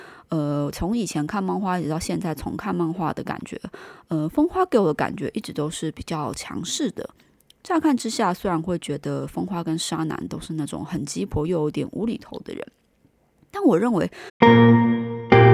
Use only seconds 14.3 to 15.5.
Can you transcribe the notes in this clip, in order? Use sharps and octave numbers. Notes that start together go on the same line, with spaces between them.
A#2 A#3 A#4
A#2 A#3 G4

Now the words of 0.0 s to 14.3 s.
呃，从以前看漫画一直到现在重看漫画的感觉，呃，风花给我的感觉一直都是比较强势的。乍看之下，虽然会觉得风花跟沙男都是那种很鸡婆又有点无厘头的人，但我认为